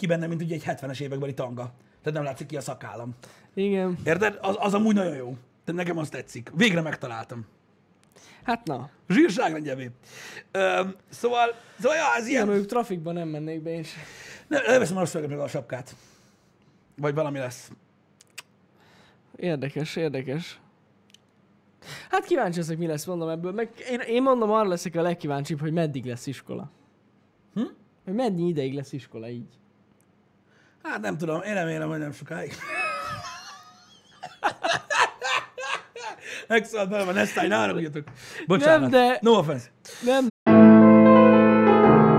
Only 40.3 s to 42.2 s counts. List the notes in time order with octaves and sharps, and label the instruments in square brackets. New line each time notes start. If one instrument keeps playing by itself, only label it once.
[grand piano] A2 E3 A3 E5
C5
C5
B4
A4
A4
G#4
D2 C3 D#3 G#4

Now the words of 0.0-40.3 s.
ki benne, mint ugye egy 70-es évekbeli tanga. Tehát nem látszik ki a szakállam. Igen. Érted? Az, az amúgy nagyon jó. Tehát nekem az tetszik. Végre megtaláltam. Hát na. Zsírság legyevé. Öm, szóval, szóval ja, ez ilyen. ők trafikban nem mennék be, és Ne, leveszem a meg a sapkát. Vagy valami lesz. érdekes, érdekes. Hát kíváncsi leszek, mi lesz, mondom ebből. Meg én, én mondom, arra leszek a legkíváncsibb, hogy meddig lesz iskola. Hm? Hogy mennyi ideig lesz iskola így. Hát nem tudom, én remélem, hogy nem sokáig. Megszállt belem a Nesztály, ne haragudjatok. Bocsánat. Nem, de- No offense. Nem,